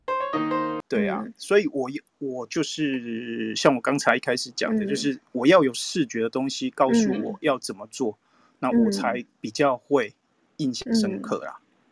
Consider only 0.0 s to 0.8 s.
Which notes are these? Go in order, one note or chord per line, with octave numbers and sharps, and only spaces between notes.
C5
C#5
D#3 A#3 D#4 D#5
C5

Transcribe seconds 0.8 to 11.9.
对啊，嗯、所以我我就是像我刚才一开始讲的，嗯、就是我要有视觉的东西告诉我要怎么做，嗯、那我才比较会。印象深刻啦。